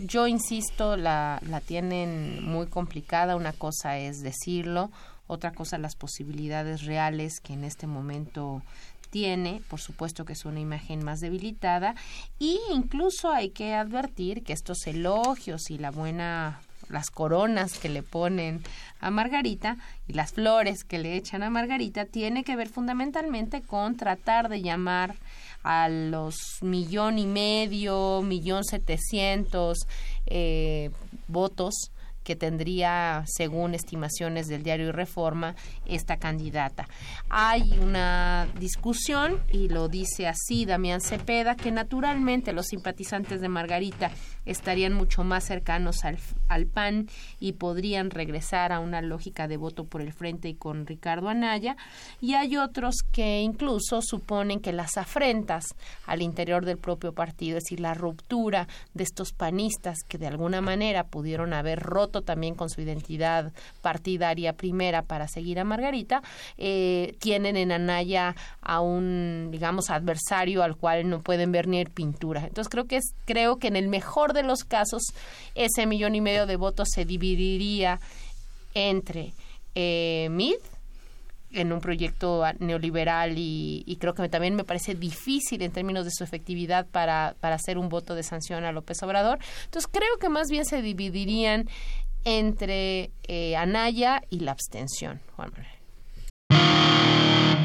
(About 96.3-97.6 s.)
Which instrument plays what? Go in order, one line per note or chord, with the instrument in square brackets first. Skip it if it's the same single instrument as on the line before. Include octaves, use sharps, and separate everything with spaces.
[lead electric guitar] D#3 F4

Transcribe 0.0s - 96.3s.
Yo insisto, la, la tienen muy complicada. Una cosa es decirlo, otra cosa las posibilidades reales que en este momento tiene, por supuesto que es una imagen más debilitada, y incluso hay que advertir que estos elogios y la buena las coronas que le ponen a Margarita y las flores que le echan a Margarita tiene que ver fundamentalmente con tratar de llamar a los millón y medio, millón setecientos eh, votos que tendría, según estimaciones del diario Reforma, esta candidata. Hay una discusión, y lo dice así Damián Cepeda, que naturalmente los simpatizantes de Margarita estarían mucho más cercanos al, al PAN y podrían regresar a una lógica de voto por el frente y con Ricardo Anaya, y hay otros que incluso suponen que las afrentas al interior del propio partido, es decir, la ruptura de estos panistas que de alguna manera pudieron haber roto también con su identidad partidaria primera para seguir a Margarita, eh, tienen en Anaya a un, digamos, adversario al cual no pueden ver ni pintura. Entonces creo que es, creo que en el mejor de los casos ese millón y medio de votos se dividiría entre eh, Mid en un proyecto neoliberal y, creo que también me parece difícil en términos de su efectividad para, para hacer un voto de sanción a López Obrador. Entonces creo que más bien se dividirían entre eh, Anaya y la abstención, Juan Manuel.